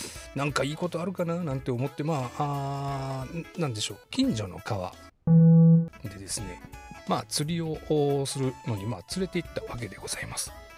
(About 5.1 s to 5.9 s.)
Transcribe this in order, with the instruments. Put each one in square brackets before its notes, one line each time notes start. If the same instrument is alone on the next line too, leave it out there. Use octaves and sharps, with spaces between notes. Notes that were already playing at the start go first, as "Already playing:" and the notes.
[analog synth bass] E3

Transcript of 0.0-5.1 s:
なんかいいことあるかななんて思って、まあ、あーなんでしょう、近所の川